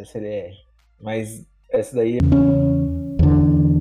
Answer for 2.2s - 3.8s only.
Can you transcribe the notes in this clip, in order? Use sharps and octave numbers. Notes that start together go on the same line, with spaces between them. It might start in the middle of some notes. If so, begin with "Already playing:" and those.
Already playing: E2 C#3
C#4
E2 D3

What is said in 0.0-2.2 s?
a CDR. Mas essa daí